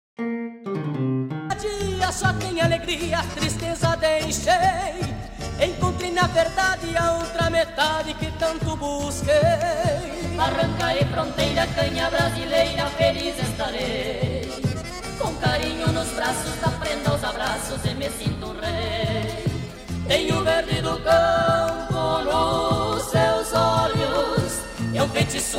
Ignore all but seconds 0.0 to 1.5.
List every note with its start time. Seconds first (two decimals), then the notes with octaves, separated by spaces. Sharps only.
0.19 A#3
0.66 G3
0.75 D#3
0.84 D3
0.94 C3
1.30 D#3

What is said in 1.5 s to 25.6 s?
a dia só tem alegria, tristeza deixei Encontrei na verdade a outra metade que tanto busquei Barranca e fronteira, canha brasileira, feliz estarei Com carinho nos braços, da prenda aos abraços e me sinto um rei. Tenho verde do campo nos seus olhos, é um feitiço,